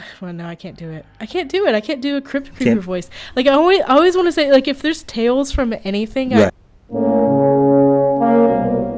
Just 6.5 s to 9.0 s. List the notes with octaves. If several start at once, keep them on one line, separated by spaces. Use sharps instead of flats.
A2 A#3 C#4
C#3
A#3
C2 B2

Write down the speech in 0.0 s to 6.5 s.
Well, no, I can't do it. I can't do it. I can't do a Crypt Keeper Can't- voice. Like I always, I always want to say, like if there's tales from anything, I